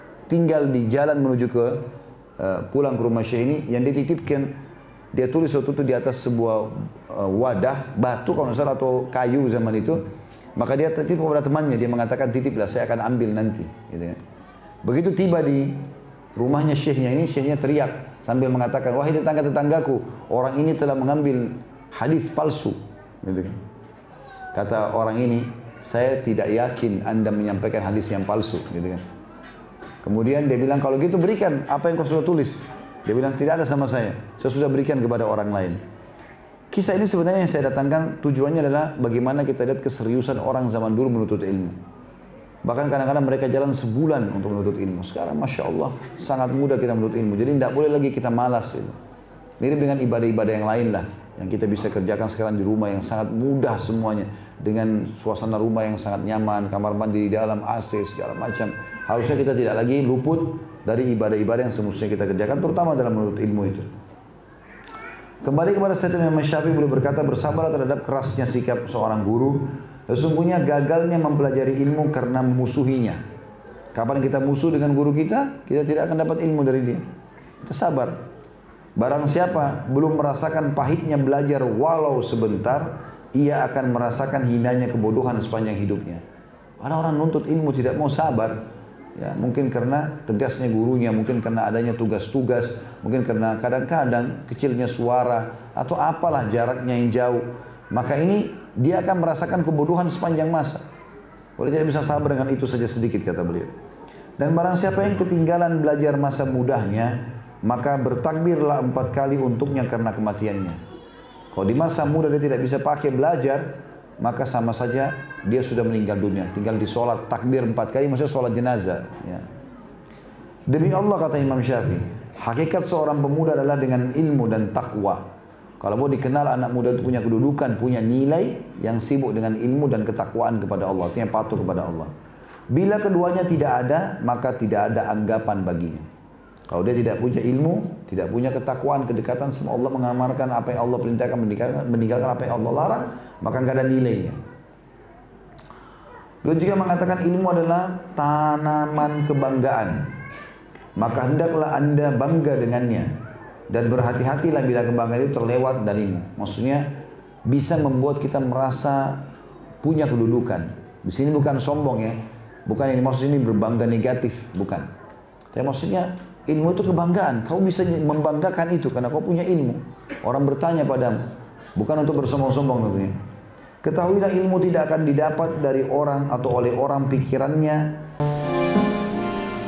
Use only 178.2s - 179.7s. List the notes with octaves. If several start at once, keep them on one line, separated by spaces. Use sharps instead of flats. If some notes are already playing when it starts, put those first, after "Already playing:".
Already playing: D3
F3 C4 F4 G#4 D5
G#3
A#2 G3 D4 F4